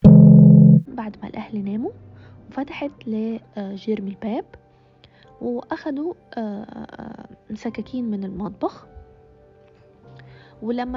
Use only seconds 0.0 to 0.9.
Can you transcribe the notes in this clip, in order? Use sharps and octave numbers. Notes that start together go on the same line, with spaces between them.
C#3 E3 G#3